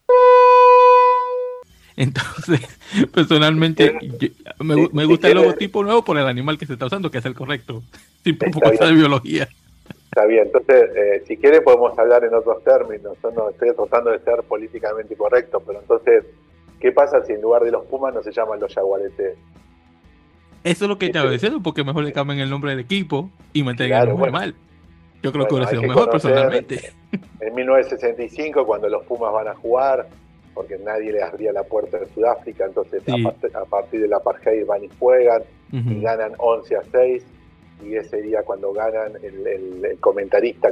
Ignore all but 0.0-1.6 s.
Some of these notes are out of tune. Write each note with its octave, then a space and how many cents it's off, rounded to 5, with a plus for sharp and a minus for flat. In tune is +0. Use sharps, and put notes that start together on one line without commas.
B4 +15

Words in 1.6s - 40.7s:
Entonces, personalmente, me, gusta el logotipo nuevo por el animal que se está usando, que es el correcto, sin poco de biología. Está bien, entonces, eh, si quiere podemos hablar en otros términos. Yo no estoy tratando de ser políticamente correcto, pero entonces, ¿qué pasa si en lugar de los Pumas no se llaman los Yaguaretes? Eso es lo que estaba diciendo, porque mejor le cambien el nombre del equipo y mantengan el mal. Yo creo que hubiera sido mejor personalmente. En 1965, cuando los Pumas van a jugar, porque nadie le abría la puerta en Sudáfrica, entonces a, partir de la apartheid van y juegan y ganan 11 a 6 y ese día cuando ganan el, comentarista